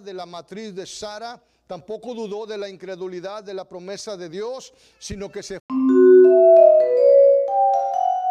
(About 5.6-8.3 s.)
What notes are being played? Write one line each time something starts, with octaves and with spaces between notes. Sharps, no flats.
C4
F#4
E5
D#5
B4
C#5
G5
F5
F#5